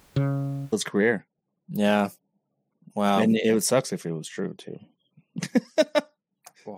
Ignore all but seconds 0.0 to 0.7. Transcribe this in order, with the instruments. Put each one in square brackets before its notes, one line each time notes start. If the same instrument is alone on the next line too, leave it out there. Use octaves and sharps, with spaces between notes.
[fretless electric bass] C#3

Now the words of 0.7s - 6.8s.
his career, Yeah. Wow. and it would sucks if it was true too. Well,